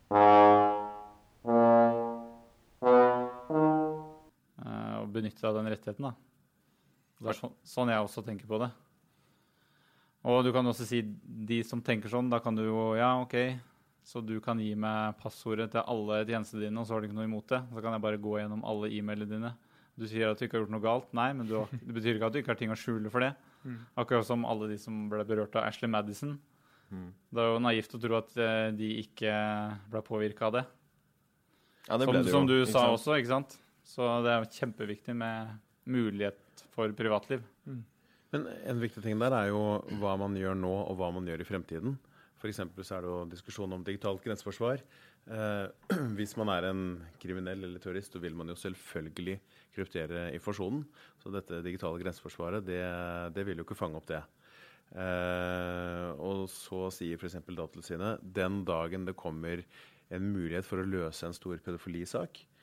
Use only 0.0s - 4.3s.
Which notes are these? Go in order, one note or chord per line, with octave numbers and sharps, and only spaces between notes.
G#2
A#2
B2
D#3